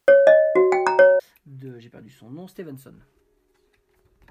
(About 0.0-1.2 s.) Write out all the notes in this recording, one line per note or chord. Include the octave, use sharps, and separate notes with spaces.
C#5
D#5
F#4
G5
A#5
C#5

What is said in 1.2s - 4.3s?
de j'ai perdu son nom, Stevenson.